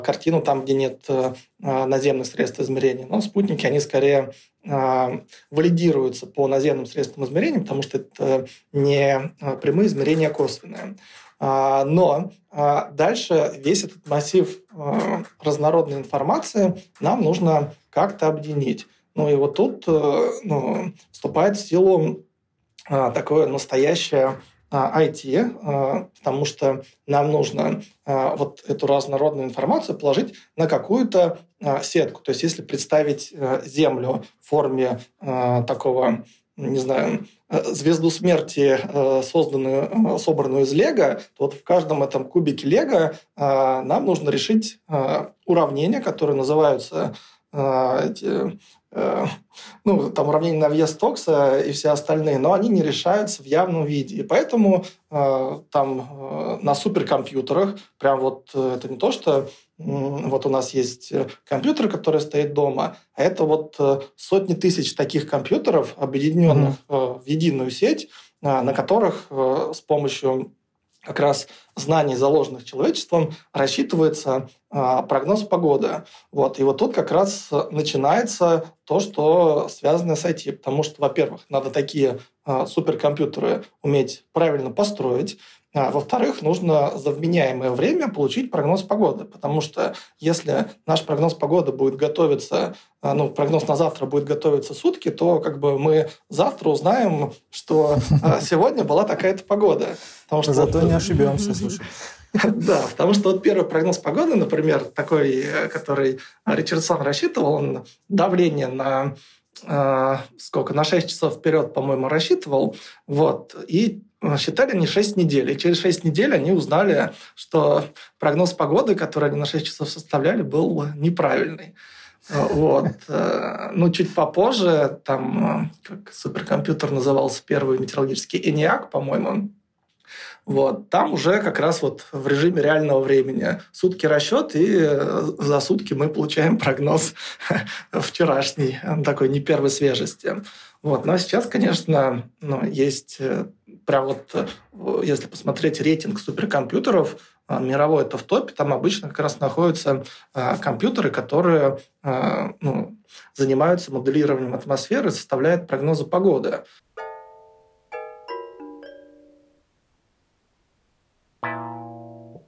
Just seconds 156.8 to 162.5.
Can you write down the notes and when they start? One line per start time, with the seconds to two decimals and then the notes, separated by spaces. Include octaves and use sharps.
156.97 A4 C5 D#5 E5 G5 A5
157.92 A4 B4 D#5 G5 G#5
158.28 F4 F#4 A#4 C#5 B5
158.60 D4
158.83 C#5 D5
161.43 A#2 E4 B4 E5 A5